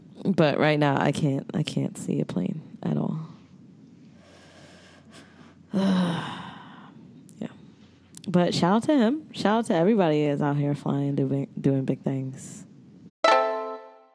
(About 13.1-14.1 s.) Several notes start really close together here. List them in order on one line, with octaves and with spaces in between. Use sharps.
E5 A4 C4